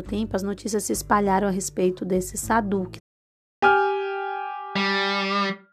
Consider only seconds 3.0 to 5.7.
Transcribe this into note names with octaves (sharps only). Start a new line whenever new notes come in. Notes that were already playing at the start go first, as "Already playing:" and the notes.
G4 G#5 F6
G3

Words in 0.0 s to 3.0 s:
tempo, as notícias se espalharam a respeito desse sadhu que